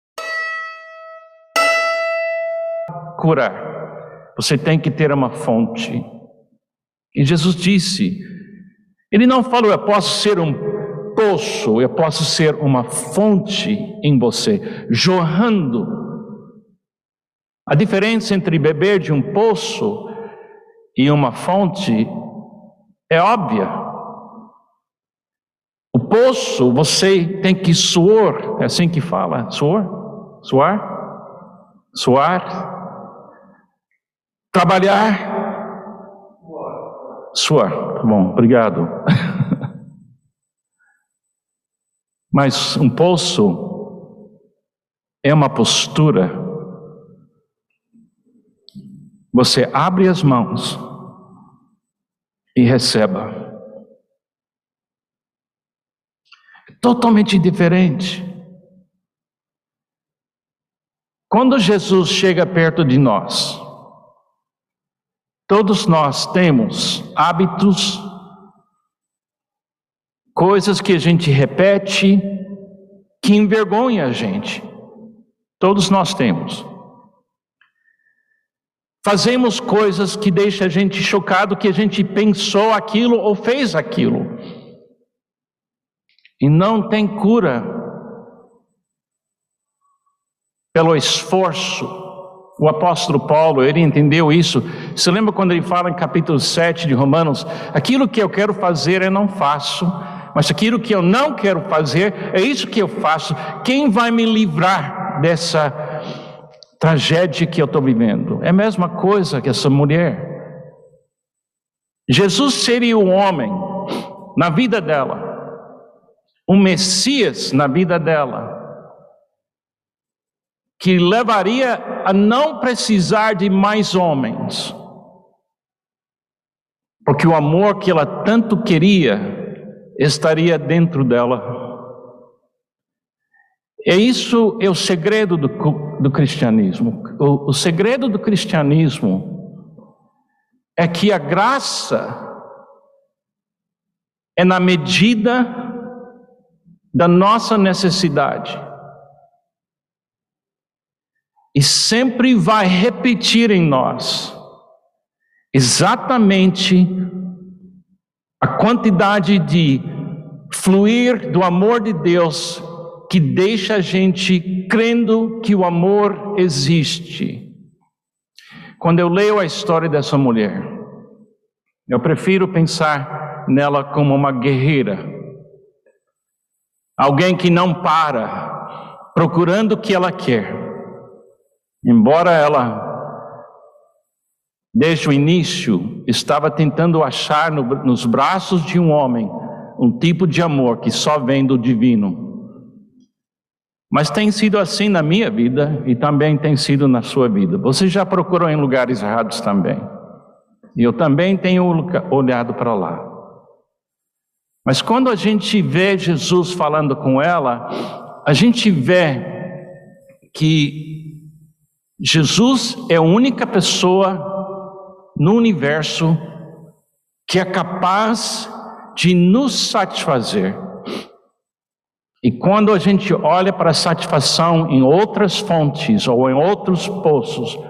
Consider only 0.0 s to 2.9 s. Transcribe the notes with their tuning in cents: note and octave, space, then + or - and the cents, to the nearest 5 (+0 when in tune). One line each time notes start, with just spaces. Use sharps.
E5 -25
E5 +10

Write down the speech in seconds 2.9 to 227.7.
curar. Você tem que ter uma fonte. E Jesus disse, ele não falou, eu posso ser um poço, eu posso ser uma fonte em você, jorrando. A diferença entre beber de um poço e uma fonte é óbvia. O poço você tem que suor, é assim que fala, suor, suar, suar, trabalhar, suar. Tá bom, obrigado. Mas um poço é uma postura. Você abre as mãos e receba. Totalmente diferente. Quando Jesus chega perto de nós, todos nós temos hábitos, coisas que a gente repete, que envergonha a gente. Todos nós temos. Fazemos coisas que deixam a gente chocado que a gente pensou aquilo ou fez aquilo. E não tem cura pelo esforço. O apóstolo Paulo, ele entendeu isso. Você lembra quando ele fala em capítulo 7 de Romanos? Aquilo que eu quero fazer eu não faço, mas aquilo que eu não quero fazer é isso que eu faço. Quem vai me livrar dessa tragédia que eu estou vivendo? É a mesma coisa que essa mulher. Jesus seria o homem na vida dela, um Messias na vida dela, que levaria a não precisar de mais homens, porque o amor que ela tanto queria estaria dentro dela. É isso é o segredo do, do cristianismo. O, o segredo do cristianismo é que a graça é na medida da nossa necessidade. E sempre vai repetir em nós exatamente a quantidade de fluir do amor de Deus que deixa a gente crendo que o amor existe. Quando eu leio a história dessa mulher, eu prefiro pensar nela como uma guerreira, alguém que não para, procurando o que ela quer, embora ela, desde o início, estava tentando achar no, nos braços de um homem um tipo de amor que só vem do divino. Mas tem sido assim na minha vida e também tem sido na sua vida. Você já procurou em lugares errados também. E eu também tenho olhado para lá. Mas quando a gente vê Jesus falando com ela, a gente vê que Jesus é a única pessoa no universo que é capaz de nos satisfazer e quando a gente olha para a satisfação em outras fontes, ou em outros poços,